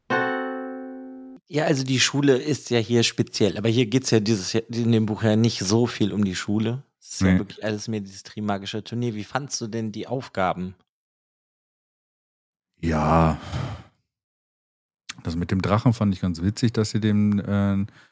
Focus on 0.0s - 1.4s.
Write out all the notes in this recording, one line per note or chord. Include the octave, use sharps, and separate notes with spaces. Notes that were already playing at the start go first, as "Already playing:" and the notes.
C4 F#4 A4 F#5